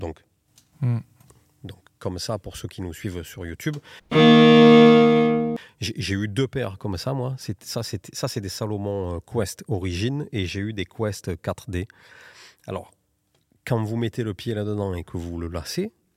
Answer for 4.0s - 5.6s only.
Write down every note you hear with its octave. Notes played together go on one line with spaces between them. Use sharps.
D#3 A#3